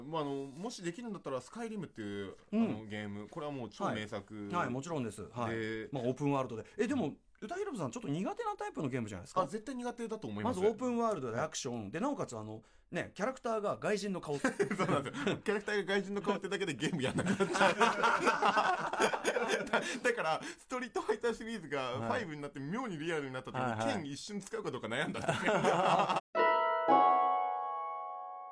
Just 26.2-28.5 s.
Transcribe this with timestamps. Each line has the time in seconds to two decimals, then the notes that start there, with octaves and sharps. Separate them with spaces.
26.35 A#4 B4 E5
26.88 C#5 F#5 G#5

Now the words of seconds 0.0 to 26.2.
まあ、あの、もしできるんだったら、スカイリムっていう、あの、ゲーム、これはもう超名作。はい、もちろんです。はい、まあ、オープンワールドでえでも歌広さんちょっと苦手なタイプのゲームじゃないですか？あ絶対苦手だと思います。まずオープンワールドでアクション。でなおかつあのねキャラクターが外人の顔 そうなんです。よキャラクターが外人の顔ってだけでゲームやんなくなっちゃう。だからストリートファイターシリーズが5になって妙にリアルになった時に、はい、剣一瞬使うかどうか悩んだ